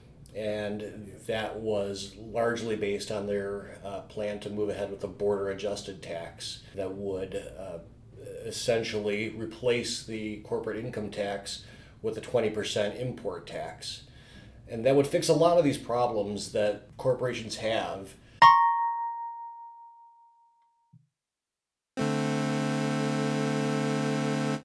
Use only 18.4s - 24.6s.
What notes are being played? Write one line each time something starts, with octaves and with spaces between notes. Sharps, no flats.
A#5 C6 C#6
D3 A3 C4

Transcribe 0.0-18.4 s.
and that was largely based on their uh, plan to move ahead with a border adjusted tax that would uh, essentially replace the corporate income tax with a 20% import tax and that would fix a lot of these problems that corporations have